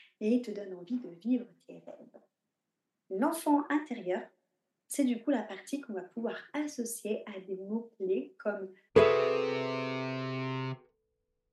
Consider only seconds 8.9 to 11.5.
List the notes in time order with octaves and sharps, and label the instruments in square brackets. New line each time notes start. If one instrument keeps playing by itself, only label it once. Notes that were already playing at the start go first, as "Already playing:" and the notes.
[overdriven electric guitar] C3 [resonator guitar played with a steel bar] F#4 G#4 E5 [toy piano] A4 [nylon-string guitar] B4